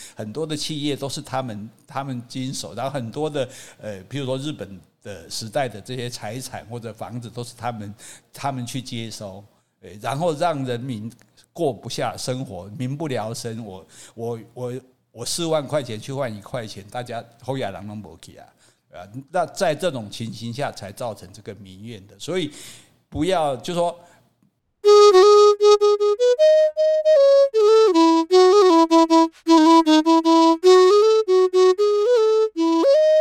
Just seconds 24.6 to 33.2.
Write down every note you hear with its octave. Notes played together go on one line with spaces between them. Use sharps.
G#4
F#4
G#4
G#4
G#4
G#4
B4
D#5
D#5
D#5
C#5
A4
G#4
A4
F#4
E4
F#4
G#4
F#4
E4
E4
E4
E4
D#4
E4
D#4
E4
E4
F#4
G#4
A4
F#4
F#4
G#4
B4
A4
E4
C#5
D#5